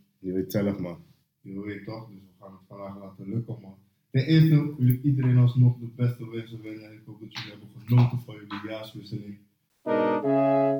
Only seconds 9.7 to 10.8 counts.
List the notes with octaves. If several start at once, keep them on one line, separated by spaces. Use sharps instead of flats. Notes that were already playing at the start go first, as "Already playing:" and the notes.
G#2 B2 D4 D#4 A#4 D#5
C#3 G#4 E5